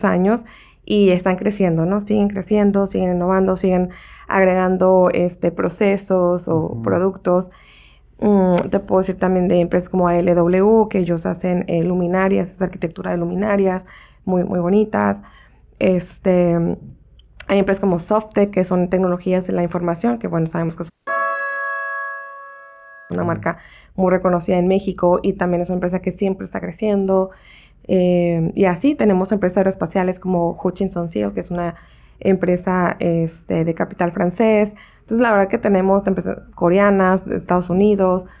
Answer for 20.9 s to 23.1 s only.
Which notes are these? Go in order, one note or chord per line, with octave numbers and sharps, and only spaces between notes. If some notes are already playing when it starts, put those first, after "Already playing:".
C#5 E5